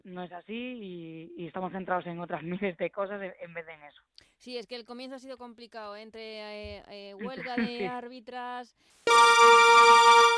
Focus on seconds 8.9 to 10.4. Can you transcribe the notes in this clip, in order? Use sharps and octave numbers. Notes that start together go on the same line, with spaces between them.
A#4 D6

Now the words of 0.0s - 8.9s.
no es así y, estamos centrados en otras miles de cosas en vez de en eso. Sí, es que el comienzo ha sido complicado ¿eh? entre eh, eh, huelga de árbitras,